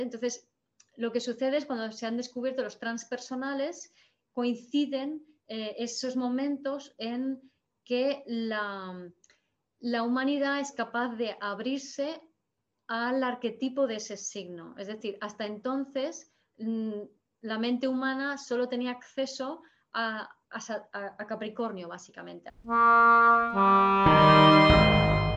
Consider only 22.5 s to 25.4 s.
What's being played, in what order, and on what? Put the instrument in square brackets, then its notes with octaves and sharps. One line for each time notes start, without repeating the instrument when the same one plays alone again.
[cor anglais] A#3
G3
[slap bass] D#3 [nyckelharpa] D#5 C6
[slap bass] G#1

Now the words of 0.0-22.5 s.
Entonces, lo que sucede es cuando se han descubierto los transpersonales coinciden eh, esos momentos en que la, la, humanidad es capaz de abrirse al arquetipo de ese signo. Es decir, hasta entonces mm, la mente humana solo tenía acceso a, Capricornio, básicamente.